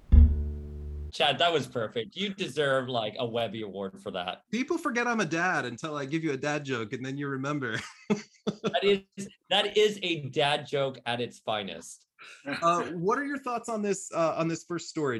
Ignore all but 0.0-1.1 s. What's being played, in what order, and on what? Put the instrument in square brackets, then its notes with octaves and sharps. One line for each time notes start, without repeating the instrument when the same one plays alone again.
[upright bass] D2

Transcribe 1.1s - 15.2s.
Chad, that was perfect. You deserve like a Webby Award for that. people forget I'm a dad until I give you a dad joke, and then you remember. That is that is a dad joke at its finest. uh, what are your thoughts on this uh, on this first story?